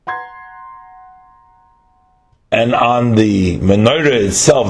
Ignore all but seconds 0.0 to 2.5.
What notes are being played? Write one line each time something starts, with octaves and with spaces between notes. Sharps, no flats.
F#5 A#5 C6 G#6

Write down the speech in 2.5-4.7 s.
and on the menorah itself,